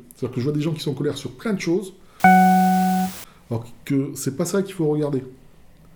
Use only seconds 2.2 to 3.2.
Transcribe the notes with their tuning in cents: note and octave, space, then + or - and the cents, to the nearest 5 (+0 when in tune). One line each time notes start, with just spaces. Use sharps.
F#3 +0 F#5 +10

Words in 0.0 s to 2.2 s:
C'est-à-dire que je vois des gens qui sont en colère sur plein de choses,